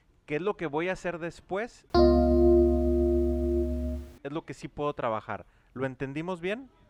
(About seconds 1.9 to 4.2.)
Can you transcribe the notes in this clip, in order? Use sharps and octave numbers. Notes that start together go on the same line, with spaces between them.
C#2 B3 F4 D#5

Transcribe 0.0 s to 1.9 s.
¿Qué es lo que voy a hacer después?